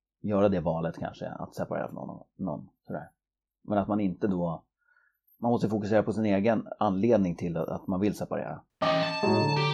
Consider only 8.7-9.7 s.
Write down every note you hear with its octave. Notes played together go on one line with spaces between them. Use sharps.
E3 C#4 D#5 G5 D6
A5
A2 F#3 G#3
D3
G4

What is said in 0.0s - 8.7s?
göra det valet kanske, att separera från någon. någon sådär. Men att man inte då, man måste fokusera på sin egen anledning till att, man vill separera.